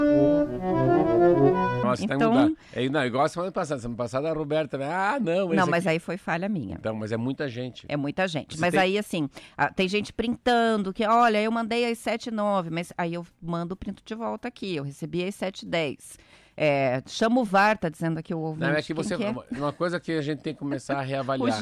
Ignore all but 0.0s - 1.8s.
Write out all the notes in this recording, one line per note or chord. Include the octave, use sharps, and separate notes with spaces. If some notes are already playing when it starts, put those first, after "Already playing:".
Already playing: D4
C#3
E3
B2
F#3
C3 E4
D#3 F#3 F4
A#2 E4
F3 F4
C#3 E4
F#4
F#3 B4
B2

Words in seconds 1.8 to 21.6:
Nossa, então, mudar. É, não, igual a semana passada. Semana passada a Roberta, ah, não, não, mas aqui- aí foi falha minha. Então, mas é muita gente. É muita gente. Você mas tem- aí, assim, tem gente printando que, olha, eu mandei às 7 h 09 mas aí eu mando o printo de volta aqui. Eu recebi às 7 h 10 É, chama o VAR, tá dizendo aqui o ouvinte. Não, é que você. que é? Uma coisa que a gente tem que começar a O reavaliar.